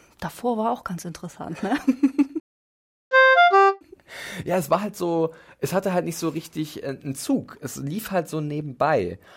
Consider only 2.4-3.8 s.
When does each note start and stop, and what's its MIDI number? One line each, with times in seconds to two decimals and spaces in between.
3.13 3.33 72
3.36 3.47 77
3.52 3.68 67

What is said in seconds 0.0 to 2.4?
davor war auch ganz interessant, ne?